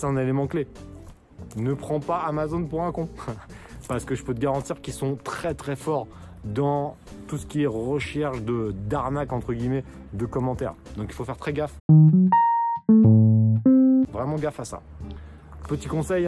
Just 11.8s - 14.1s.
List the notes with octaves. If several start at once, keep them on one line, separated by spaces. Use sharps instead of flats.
D#3
F#3
A#5
A3
A2
C4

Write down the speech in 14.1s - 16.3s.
vraiment gaffe à ça. Petit conseil,